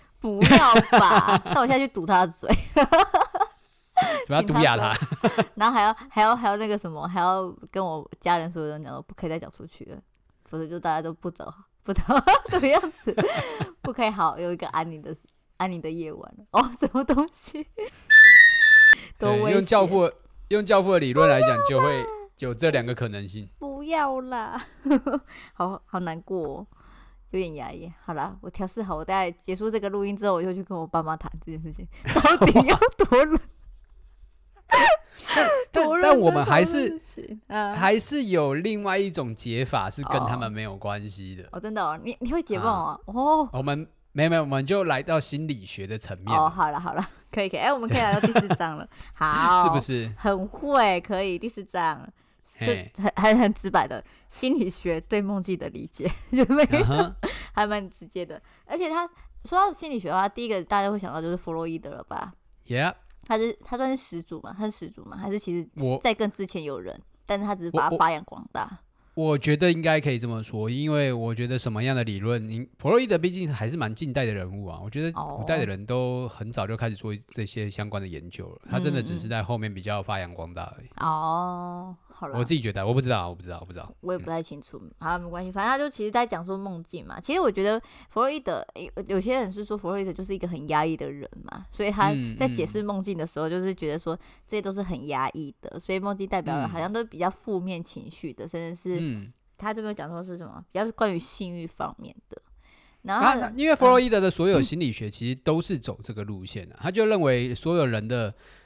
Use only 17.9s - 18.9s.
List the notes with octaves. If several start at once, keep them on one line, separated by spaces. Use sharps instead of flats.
A6
B6
A#6
A6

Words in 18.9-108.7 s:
都用教父用教父的理论来讲，就会有这两个可能性。不要啦，好好难过，有点压抑。好啦，我调试好，我大概结束这个录音之后，我就去跟我爸妈谈这件事情，到底要多冷。但但我们还是、呃、还是有另外一种解法，是跟他们没有关系的。哦，真的哦，你你会解梦啊？哦，我们没有没有，我们就来到心理学的层面。哦，好了好了，可以可以，哎、欸，我们可以来到第四章了。好，是不是很会？可以，第四章就 很还很直白的心理学对梦境的理解， 就没有、uh-huh. 还蛮直接的。而且他说到心理学的话，第一个大家会想到就是弗洛伊德了吧？Yeah。他是他算是始祖吗？他是始祖吗？还是其实在更之前有人，但是他只是把它发扬光大。我觉得应该可以这么说，因为我觉得什么样的理论，你弗洛伊德毕竟还是蛮近代的人物啊。我觉得古代的人都很早就开始做这些相关的研究了，他真的只是在后面比较发扬光大而已。哦。好了，我自己觉得，我不知道，我不知道，我不知道，我也不太清楚。嗯、好，没关系，反正他就其实在讲说梦境嘛。其实我觉得弗洛伊德，有有些人是说弗洛伊德就是一个很压抑的人嘛，所以他在解释梦境的时候，就是觉得说这些都是很压抑的，所以梦境代表的好像都是比较负面情绪的，甚至是他这边讲说是什么，比较关于性欲方面的。然后，因为弗洛伊德的所有心理学其实都是走这个路线的，他就认为所有人的。